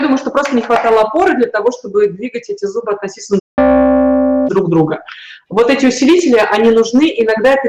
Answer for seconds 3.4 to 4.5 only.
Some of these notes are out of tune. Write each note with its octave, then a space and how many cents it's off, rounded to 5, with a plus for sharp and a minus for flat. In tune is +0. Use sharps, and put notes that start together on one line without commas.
C4 +0 D5 +0